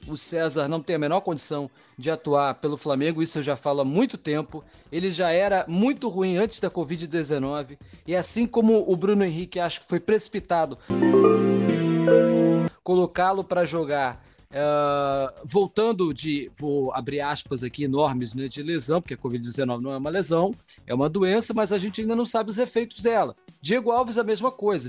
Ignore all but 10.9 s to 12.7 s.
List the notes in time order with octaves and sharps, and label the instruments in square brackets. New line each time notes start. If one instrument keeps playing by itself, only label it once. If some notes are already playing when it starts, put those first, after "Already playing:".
Already playing: [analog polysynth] A#2 G3 C4 F4
[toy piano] E4
G4
A4
[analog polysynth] E3 A#3 E4
[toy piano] C5
A#4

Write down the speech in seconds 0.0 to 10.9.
O César não tem a menor condição de atuar pelo Flamengo, isso eu já falo há muito tempo. Ele já era muito ruim antes da Covid-19, e assim como o Bruno Henrique acho que foi precipitado